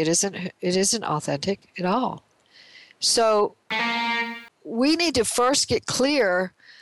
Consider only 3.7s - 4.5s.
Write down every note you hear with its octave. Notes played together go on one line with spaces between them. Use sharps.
A3
A#3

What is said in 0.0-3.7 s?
It isn't. It isn't authentic at all. So